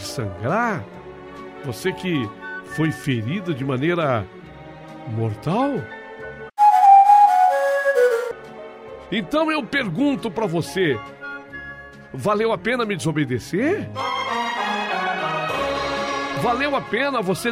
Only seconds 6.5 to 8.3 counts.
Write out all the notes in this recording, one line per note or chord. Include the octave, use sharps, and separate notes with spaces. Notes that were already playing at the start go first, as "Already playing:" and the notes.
G#5
F#5
G#5
G5
G#5
F#5
C#5
B4
A#4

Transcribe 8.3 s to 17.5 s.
Então eu pergunto para você: valeu a pena me desobedecer? Valeu a pena você